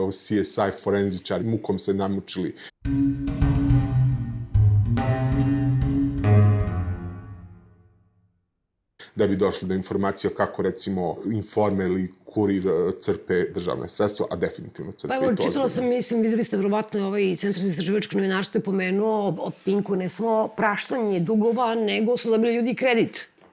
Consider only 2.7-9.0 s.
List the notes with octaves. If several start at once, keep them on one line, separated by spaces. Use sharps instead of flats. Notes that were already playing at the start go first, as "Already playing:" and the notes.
C#3
D#3
C#3
C3
C3
A#2
G#2
A#2
C3
C#3
C3
C#3
F#2
G#2
F#2
F2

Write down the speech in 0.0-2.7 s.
ovo CSI forenzičari mukom se namučili